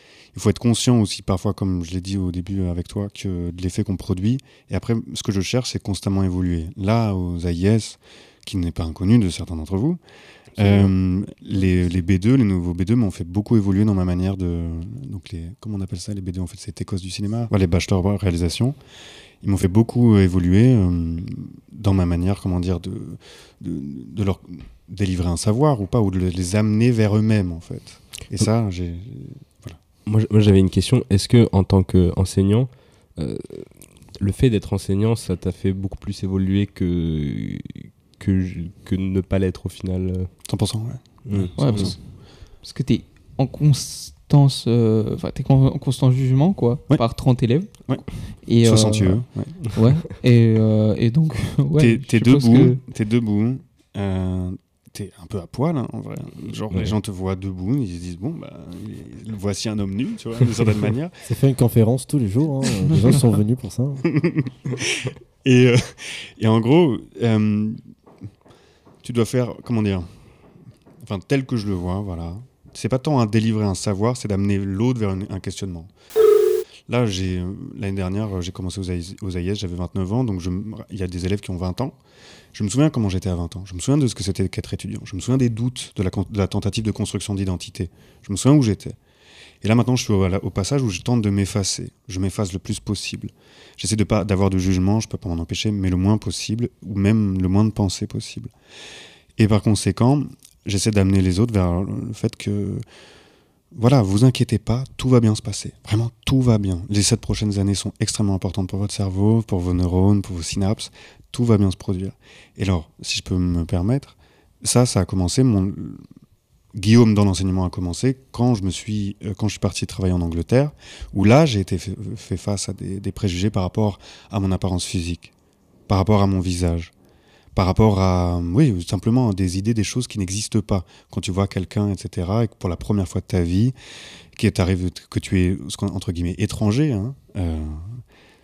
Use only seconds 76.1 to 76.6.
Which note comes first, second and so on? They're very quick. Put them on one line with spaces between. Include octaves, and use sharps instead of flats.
A4 G#4 F#4